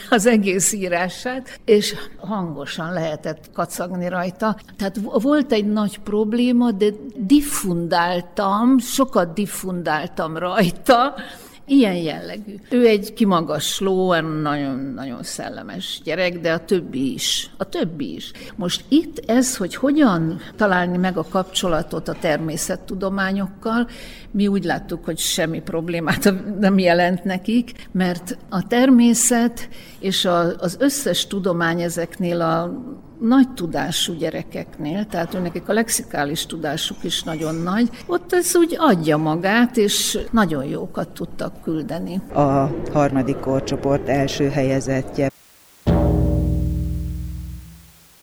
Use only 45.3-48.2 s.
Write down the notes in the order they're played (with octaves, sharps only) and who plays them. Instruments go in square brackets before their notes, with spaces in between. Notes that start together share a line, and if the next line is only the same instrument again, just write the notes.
[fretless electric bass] B1 E2 A#2